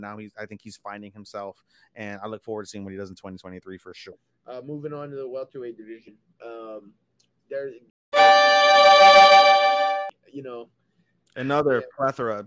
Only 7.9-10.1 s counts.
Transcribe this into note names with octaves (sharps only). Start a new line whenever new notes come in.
D5 G5